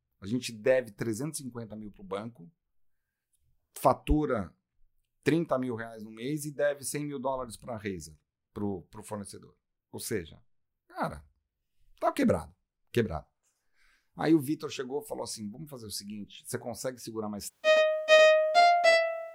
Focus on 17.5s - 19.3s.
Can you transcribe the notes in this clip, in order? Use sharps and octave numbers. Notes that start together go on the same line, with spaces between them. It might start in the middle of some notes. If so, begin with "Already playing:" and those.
D#5
D#5
F5
E5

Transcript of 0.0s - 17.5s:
A gente deve 350 mil para o banco. Fatura 30 mil reais no mês e deve 100 mil dólares para a Razer, pro, pro fornecedor. Ou seja, cara, tá quebrado, quebrado. Aí o Vitor chegou e falou assim: vamos fazer o seguinte: você consegue segurar mais